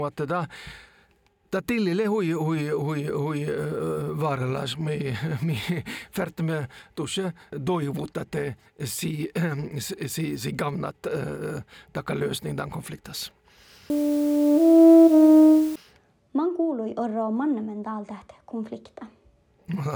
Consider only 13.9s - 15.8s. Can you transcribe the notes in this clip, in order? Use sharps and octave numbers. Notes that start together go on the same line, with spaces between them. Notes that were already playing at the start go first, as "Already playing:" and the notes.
Already playing: D4
E4
D#4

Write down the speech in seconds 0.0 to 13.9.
Että da, da tillille hui, hui, hui, hui vaarallas me, me färtämme tuossa toivot, että si, si, si gamnat taka lösning den konfliktas.